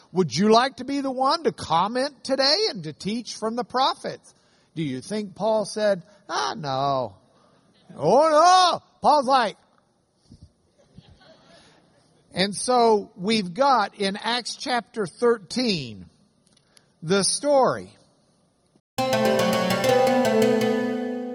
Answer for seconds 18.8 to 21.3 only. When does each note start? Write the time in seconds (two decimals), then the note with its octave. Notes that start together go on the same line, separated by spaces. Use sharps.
18.98 C4
19.13 A3
19.25 G3
19.39 F#3
19.53 F#3
19.70 G3
19.84 C4
19.89 B3
20.07 B3
20.25 A3
20.42 B3
20.61 B3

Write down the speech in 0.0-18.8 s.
Would you like to be the one to comment today and to teach from the prophets? Do you think Paul said, ah, no. Oh no. Paul's like, and so we've got in Acts chapter 13 the story.